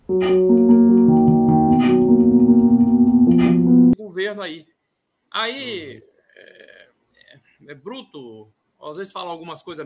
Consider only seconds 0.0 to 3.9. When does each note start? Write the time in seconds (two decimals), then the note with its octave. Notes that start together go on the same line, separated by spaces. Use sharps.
0.09 F#3
0.29 F#3
0.49 A#3
0.69 A#3
0.89 F#3
1.08 D#3
1.28 D#3
1.48 D#3
1.67 B2
1.87 F#3
2.08 A#3
2.27 B2
2.48 A#3
2.67 B2
2.87 B2
3.08 B2
3.27 F3
3.46 F3
3.66 B3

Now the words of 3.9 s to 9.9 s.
governo aí. Aí, uhum. é, é bruto, às vezes fala algumas coisas